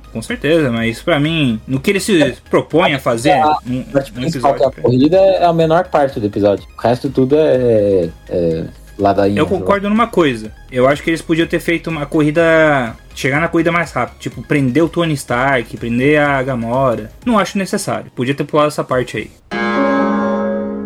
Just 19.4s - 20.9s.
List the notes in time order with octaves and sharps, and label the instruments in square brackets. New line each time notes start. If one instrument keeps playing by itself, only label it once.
[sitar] A#2 [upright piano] G#3
[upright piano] C#4 F#4 C#5
G#3
C#5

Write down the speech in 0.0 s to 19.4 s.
Com certeza, mas pra mim, no que ele se propõe a fazer, um, A parte um é episódio. a corrida, é a menor parte do episódio. O resto tudo é, é ladainha. Eu concordo numa coisa. Eu acho que eles podiam ter feito uma corrida. Chegar na corrida mais rápido. Tipo, prender o Tony Stark, prender a Gamora. Não acho necessário. Podia ter pulado essa parte aí.